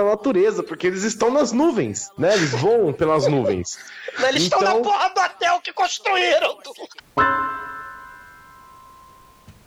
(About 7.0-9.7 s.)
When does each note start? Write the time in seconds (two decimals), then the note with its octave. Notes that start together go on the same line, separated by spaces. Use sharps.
7.17 B5 C6 E6 F#6 G6 A6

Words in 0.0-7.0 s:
natureza, porque eles estão nas nuvens, né? Eles voam pelas nuvens. Eles estão na porra do hotel que construíram.